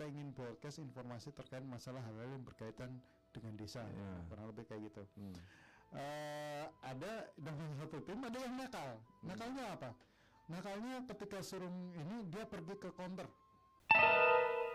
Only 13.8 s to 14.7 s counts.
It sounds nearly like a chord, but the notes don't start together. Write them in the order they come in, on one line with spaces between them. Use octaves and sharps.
A5 E5 D#5 A#4 B4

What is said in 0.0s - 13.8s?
ingin broadcast informasi terkait masalah hal-hal yang berkaitan dengan desa, Iya. kurang lebih kayak gitu Hmm. eh ada dengan satu tim ada yang nakal. Nakalnya apa? Nakalnya ketika suruh ini dia pergi ke counter,